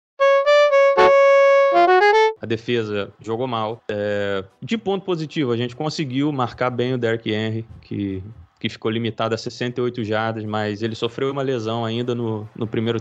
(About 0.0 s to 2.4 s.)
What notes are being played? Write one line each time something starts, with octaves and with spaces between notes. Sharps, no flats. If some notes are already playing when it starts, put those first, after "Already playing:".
C#5
D5
C#5
F#4 A4 C#5
F4
F#4
G#4
A4